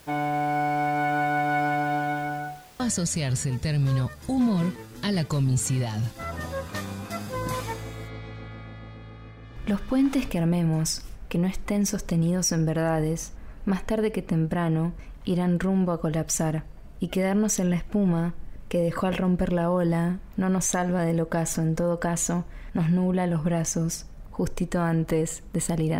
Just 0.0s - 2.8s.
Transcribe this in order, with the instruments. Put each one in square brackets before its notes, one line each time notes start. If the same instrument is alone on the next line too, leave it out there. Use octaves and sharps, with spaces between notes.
[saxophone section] D3 F#5